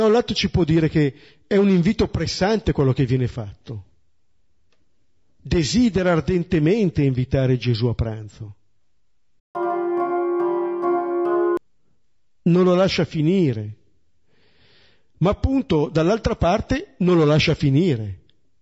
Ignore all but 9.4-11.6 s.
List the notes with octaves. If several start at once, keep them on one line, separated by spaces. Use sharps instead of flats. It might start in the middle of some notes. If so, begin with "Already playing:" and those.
G3 F4
G4
F4
C#4 F4
G3 G4
C#4 F4
G#3